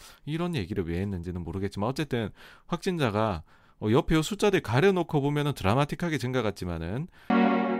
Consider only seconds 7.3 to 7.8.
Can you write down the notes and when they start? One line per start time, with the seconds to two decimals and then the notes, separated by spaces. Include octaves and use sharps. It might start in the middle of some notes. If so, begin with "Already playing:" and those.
Already playing: G3 A#3 C#4 F#4